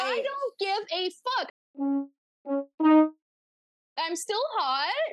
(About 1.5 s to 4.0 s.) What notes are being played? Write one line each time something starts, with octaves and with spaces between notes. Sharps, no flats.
C#4
C#4
D#4